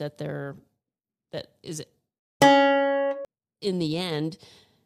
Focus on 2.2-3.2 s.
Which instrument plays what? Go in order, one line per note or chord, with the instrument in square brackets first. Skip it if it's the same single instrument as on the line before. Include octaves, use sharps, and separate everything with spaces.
[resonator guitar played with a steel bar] C#4